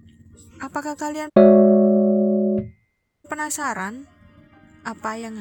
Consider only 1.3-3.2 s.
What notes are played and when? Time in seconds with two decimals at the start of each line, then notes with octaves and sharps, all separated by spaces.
1.36 G#3 F#4 C#5 D5 E5